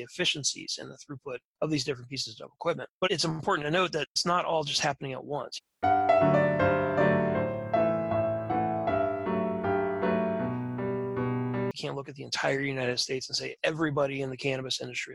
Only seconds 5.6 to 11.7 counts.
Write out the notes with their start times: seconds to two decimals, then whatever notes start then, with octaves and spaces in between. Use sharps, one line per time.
5.83 G2 F#5
6.09 E5
6.21 D3 F#3 A3
6.34 D5
6.59 G2 C5
6.97 D3 F#3 A3 D5
7.35 A2 C5
7.73 E3 A3 E5
8.11 A2 E5
8.50 E3 A3 F#5
8.87 G2 E5
9.26 F#3 A3
9.63 G2 G4
10.02 F#3 A3 B4
10.39 B2
10.78 G3
11.16 B2
11.54 G3